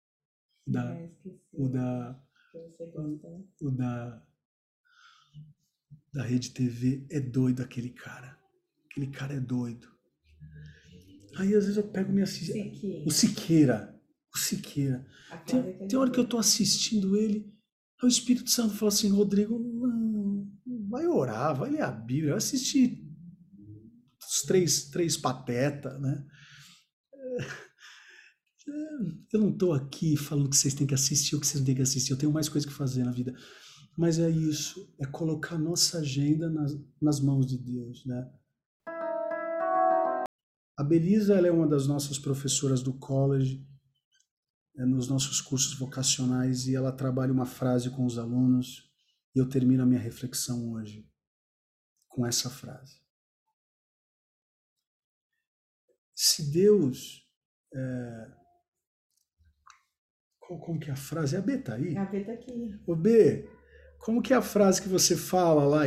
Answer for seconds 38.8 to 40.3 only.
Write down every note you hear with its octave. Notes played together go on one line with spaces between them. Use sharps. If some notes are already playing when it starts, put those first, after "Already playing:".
E4
D#4
E4
F#4
E4
D#4
C4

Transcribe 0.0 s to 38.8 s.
Da, É, o da. Você gosta, né? O da. Da Rede TV é doido aquele cara. Aquele cara é doido. Aí às vezes eu pego minha. Siqueira. O Siqueira. O Siqueira. Tem, que tem hora que eu tô assistindo ele, o Espírito Santo fala assim, Rodrigo, não, vai orar, vai ler a Bíblia, vai assistir três, três patetas, né? Eu não tô aqui falando que vocês têm que assistir ou que vocês não têm que assistir, eu tenho mais coisa que fazer na vida. Mas é isso, é colocar nossa agenda nas, nas mãos de Deus, né?